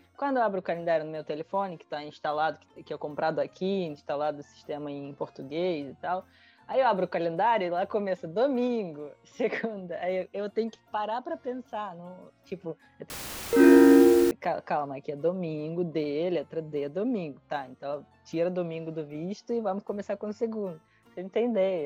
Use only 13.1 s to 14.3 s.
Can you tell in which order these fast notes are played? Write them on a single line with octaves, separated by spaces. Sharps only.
A#4 C#4 F4 E4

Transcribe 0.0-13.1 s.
Quando eu abro o calendário no meu telefone, que está instalado, que, que eu comprado aqui, instalado o sistema em português e tal, Aí eu abro o calendário e lá começa domingo, segunda. Aí eu, tenho que parar para pensar, no, tipo,